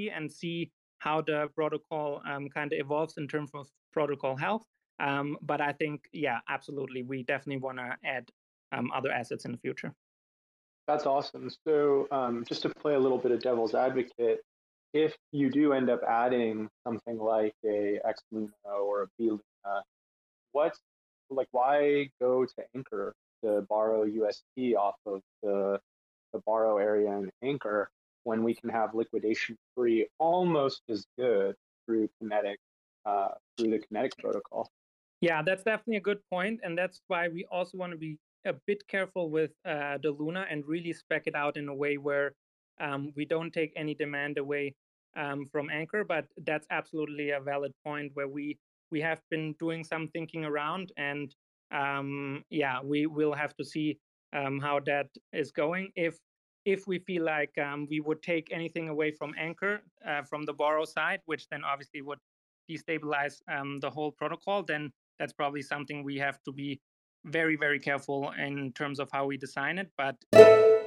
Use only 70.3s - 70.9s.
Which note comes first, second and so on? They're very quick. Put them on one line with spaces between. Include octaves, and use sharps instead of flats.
D5 E5 A4 B4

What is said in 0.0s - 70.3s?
and see how the protocol um, kind of evolves in terms of protocol health. But I think, yeah, absolutely, we definitely want to add other assets in the future. That's awesome. So, um, just to play a little bit of devil's advocate, if you do end up adding something like a X Luna or a B Luna, what's like why go to Anchor to borrow UST off of the the borrow area in Anchor when we can have liquidation free almost as good through Kinetic uh, through the Kinetic protocol. Yeah, that's definitely a good point, and that's why we also want to be a bit careful with uh, the Luna and really spec it out in a way where um, we don't take any demand away um, from Anchor. But that's absolutely a valid point where we we have been doing some thinking around, and um, yeah, we will have to see um, how that is going. If if we feel like um, we would take anything away from Anchor uh, from the borrow side, which then obviously would destabilize um, the whole protocol, then that's probably something we have to be very very careful in terms of how we design it. But